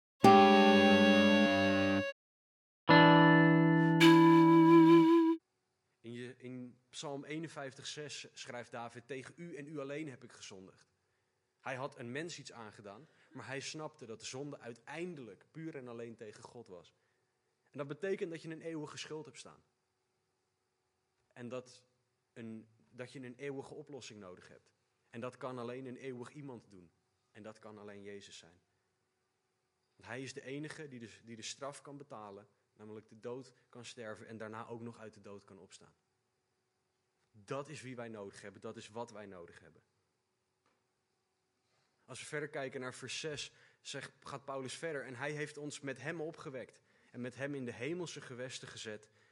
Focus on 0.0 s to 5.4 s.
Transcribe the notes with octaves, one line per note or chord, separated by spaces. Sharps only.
G2 G#3 G4 C#5
E3 D4
E4